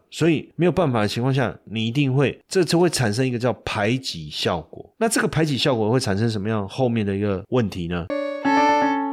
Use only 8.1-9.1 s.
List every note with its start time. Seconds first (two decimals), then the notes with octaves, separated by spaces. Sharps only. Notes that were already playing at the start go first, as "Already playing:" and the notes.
Already playing: D4 C#5
8.44 C#4 A4
8.57 D4
8.69 D4
8.82 C#4